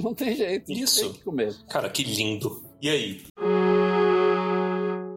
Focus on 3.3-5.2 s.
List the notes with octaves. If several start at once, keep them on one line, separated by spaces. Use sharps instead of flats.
F#3 G#4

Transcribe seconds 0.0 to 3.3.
Não tem jeito. Isso. Tem que comer. Cara, que lindo. E aí?